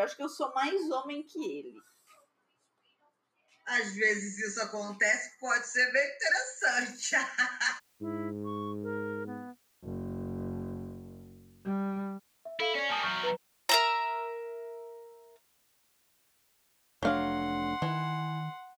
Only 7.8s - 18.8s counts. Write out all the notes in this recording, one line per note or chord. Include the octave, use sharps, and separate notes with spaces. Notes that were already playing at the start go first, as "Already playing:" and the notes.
G#2 E4
C#6
A#4
B3
F#1
G3
E5
E4 A4 F5
C#4 C#5 D5
G3 A#3 G#5 A5 D#6
E2 F#3 C#6 F6 G6
B4 A#5
A#4 E5 A#5
F1 F#3 A3 D4 F5 F#5 C6
D#3 E3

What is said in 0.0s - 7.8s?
Eu acho que eu sou mais homem que ele. Às vezes isso acontece, pode ser bem interessante.